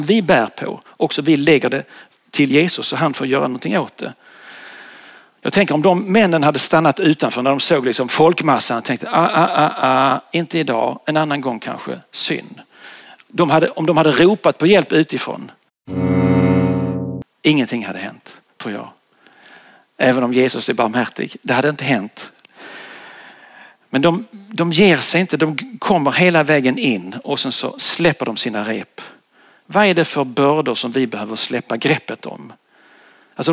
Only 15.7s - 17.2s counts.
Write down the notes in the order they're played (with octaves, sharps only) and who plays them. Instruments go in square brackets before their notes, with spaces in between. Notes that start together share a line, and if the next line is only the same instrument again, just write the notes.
[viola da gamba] F#2 C3